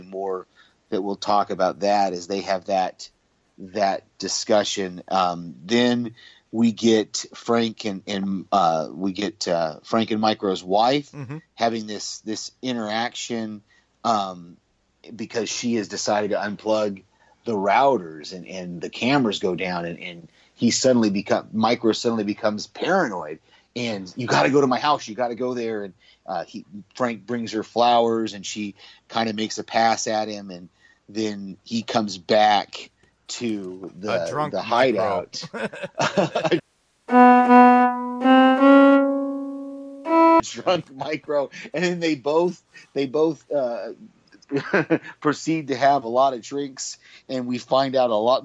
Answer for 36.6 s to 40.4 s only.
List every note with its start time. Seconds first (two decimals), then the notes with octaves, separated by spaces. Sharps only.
37.10 B3
37.48 B3
38.23 C4
38.60 C#4
40.08 E4